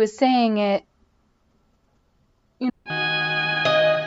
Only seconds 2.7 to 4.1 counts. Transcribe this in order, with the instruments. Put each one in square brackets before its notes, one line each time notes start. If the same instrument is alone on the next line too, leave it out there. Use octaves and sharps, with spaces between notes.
[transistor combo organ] D#3 F#4 [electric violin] G#5
[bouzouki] D#5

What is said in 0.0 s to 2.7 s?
was saying it, you